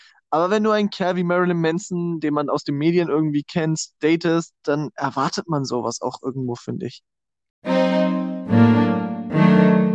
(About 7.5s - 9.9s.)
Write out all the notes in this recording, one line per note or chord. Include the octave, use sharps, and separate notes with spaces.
F#3 C4 D#4
A2 F#3 A#3 D4
D#3 F#3 A3 D4